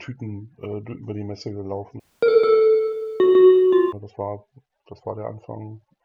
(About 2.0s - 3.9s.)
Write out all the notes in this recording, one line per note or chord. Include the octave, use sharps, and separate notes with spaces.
A#4
A4
A4
F#4
F#4
F4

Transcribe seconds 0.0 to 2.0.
Tüten äh, über die Messe gelaufen.